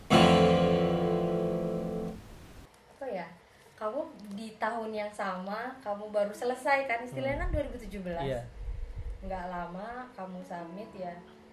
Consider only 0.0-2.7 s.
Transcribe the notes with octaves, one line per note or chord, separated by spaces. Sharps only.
F2 A2 D3 E3 F3